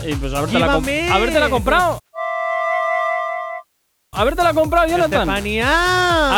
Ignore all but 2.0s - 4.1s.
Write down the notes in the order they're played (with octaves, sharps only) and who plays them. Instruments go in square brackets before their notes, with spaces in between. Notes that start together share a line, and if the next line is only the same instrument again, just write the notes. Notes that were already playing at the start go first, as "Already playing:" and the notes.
[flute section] E5 F5 C6 D6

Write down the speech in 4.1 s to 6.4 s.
Habértela comprado, Jonathan. Estefanía.